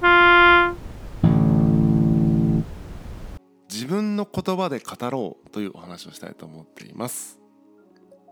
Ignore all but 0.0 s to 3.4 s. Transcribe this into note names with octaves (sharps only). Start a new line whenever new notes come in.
F4
A1 A2 D3